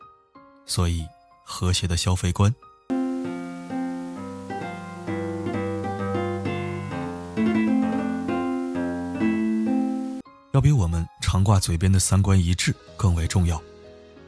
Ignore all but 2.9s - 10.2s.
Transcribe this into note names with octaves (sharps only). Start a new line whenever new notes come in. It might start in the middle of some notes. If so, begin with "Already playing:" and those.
Already playing: C4 F4
F3
C4
G2
G4
F3 F4
G2 E4
F4
G2 E4
G4
G2
F4
D3 F4
F2
A3 E4
F4
E4
C4
F2
C4
D4
C4 F4
F2
D4
A3 E4
C4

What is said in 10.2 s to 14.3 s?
要比我们常挂嘴边的三观一致更为重要。